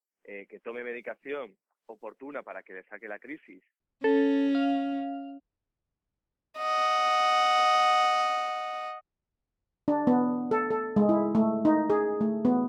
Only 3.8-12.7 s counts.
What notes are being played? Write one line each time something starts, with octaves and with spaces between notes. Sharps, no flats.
C#4 A4
F5
D#5 F#5
D4
B3
A4
A4
G#3
E4
A3
D#4
G#4
A3
B3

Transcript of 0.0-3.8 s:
eh, que tome medicación oportuna para que le saque la crisis